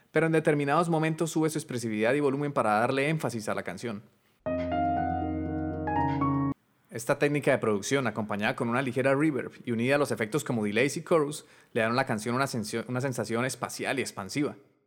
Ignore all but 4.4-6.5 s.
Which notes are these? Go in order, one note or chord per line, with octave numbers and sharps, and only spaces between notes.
F2 D#5
D#3 F5
F2 F#5
D#3
D#3
D#3
G#5
C#3 A#5
C#3 C#6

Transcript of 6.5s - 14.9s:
Esta técnica de producción, acompañada con una ligera reverb y unida a los efectos como delays y chorus, le dan a la canción una sensación espacial y expansiva.